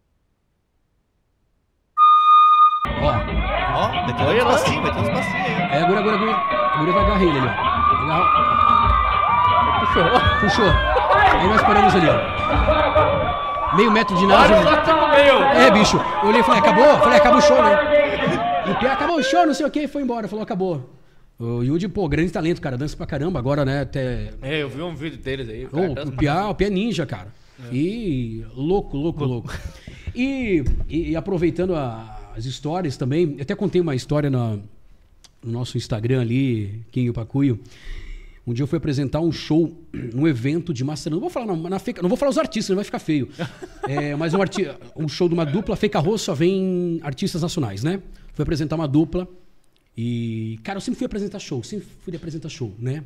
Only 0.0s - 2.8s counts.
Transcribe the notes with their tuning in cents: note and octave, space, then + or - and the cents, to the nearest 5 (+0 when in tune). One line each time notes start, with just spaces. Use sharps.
D#6 -25